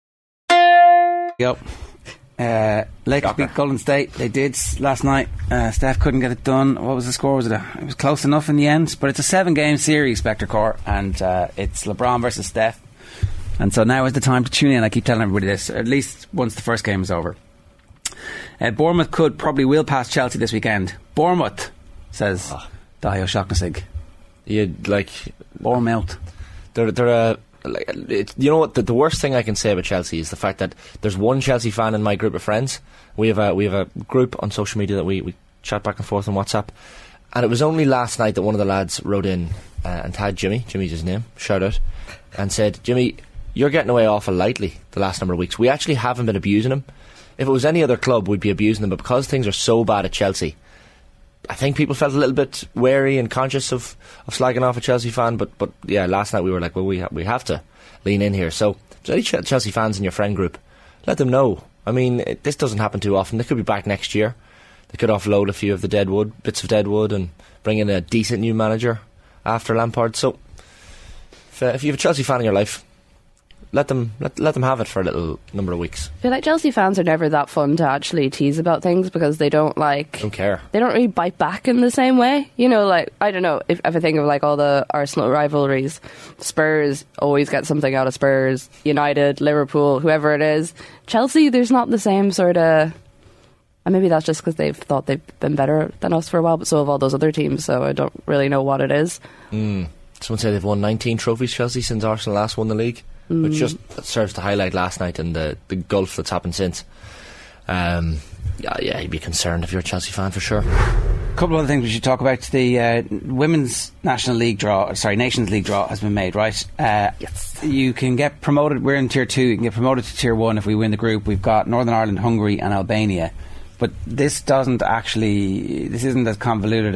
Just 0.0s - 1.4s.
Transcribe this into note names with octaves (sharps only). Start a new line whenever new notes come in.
F4